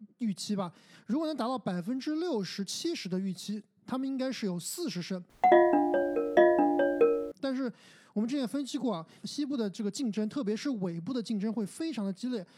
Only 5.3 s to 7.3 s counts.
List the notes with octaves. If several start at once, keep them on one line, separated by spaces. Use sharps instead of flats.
F#5
F4 D#5 F5
D4
C#5
A#4
F4 D#5 F5
D4
C#5
A#4